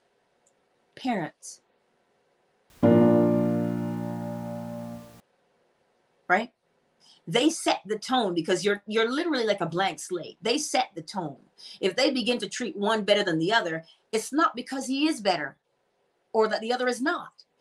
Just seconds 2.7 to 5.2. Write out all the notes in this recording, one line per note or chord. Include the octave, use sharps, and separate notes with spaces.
A#2 F3 D4 F4 A#4